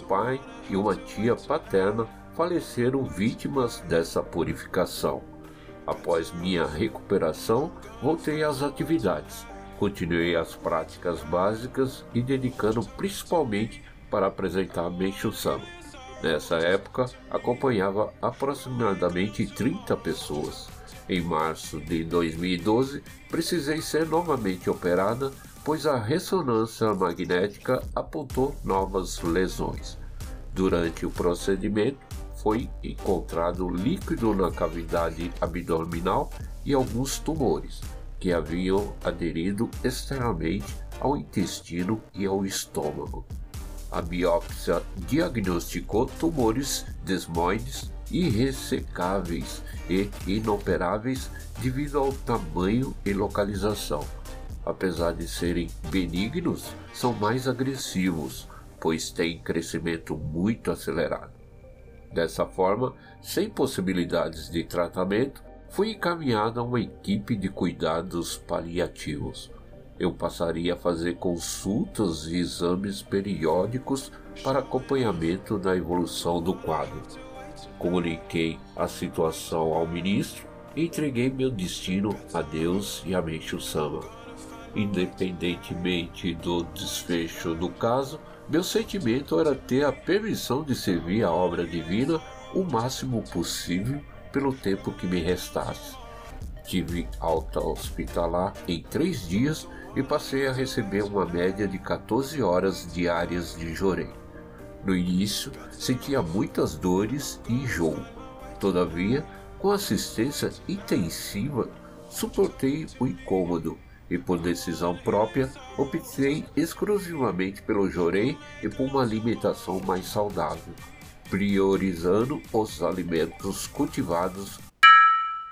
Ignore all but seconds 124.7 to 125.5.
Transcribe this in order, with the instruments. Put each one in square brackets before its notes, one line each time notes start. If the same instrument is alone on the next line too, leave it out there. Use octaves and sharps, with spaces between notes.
[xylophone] E6 G#6 A#6 C#7 D7 F#7